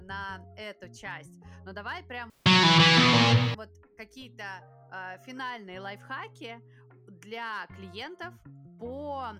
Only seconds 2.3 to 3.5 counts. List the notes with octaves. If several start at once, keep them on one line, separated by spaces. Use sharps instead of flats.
F#3
E3
E3
B2
A#2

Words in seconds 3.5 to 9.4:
вот какие-то а, финальные лайфхаки для клиентов по